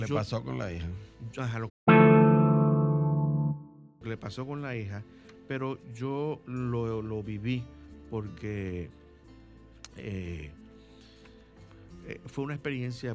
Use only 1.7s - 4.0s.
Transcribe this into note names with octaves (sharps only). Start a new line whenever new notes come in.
D2 E3 F3 A3 A4